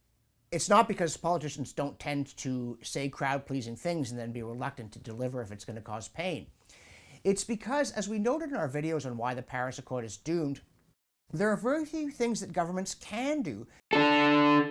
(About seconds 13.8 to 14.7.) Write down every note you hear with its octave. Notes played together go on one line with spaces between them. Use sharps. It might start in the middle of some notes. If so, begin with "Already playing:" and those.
D4 A4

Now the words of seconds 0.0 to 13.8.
it's not because politicians don't tend to say crowd pleasing things and then be reluctant to deliver if it's going to cause pain. It's because, as we noted in our videos on why the Paris Accord is doomed, there are very few things that governments can do